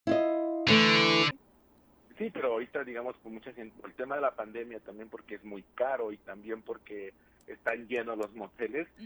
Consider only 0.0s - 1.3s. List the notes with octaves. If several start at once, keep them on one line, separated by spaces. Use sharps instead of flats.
E4 F4 D#5
D3 E3 A3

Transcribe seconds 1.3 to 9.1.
Sí, pero ahorita, digamos, con mucha gente, el tema de la pandemia también porque es muy caro y también porque están llenos los moteles,